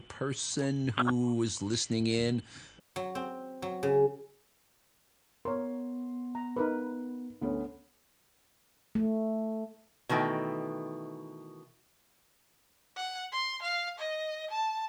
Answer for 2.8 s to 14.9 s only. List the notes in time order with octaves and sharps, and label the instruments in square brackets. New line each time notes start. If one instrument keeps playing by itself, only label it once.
[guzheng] F#3
C4
F#3
C#3
[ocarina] B3 [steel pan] A#4 C#5 [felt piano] C6
[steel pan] A#5
D#4 A#4 B4
[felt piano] D2 B3 C#4
[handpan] A3
[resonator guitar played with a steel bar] B2 D#3 E3 A3 G5
[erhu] F#5
C6
F5
D#5
A5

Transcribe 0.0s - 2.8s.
person who was listening in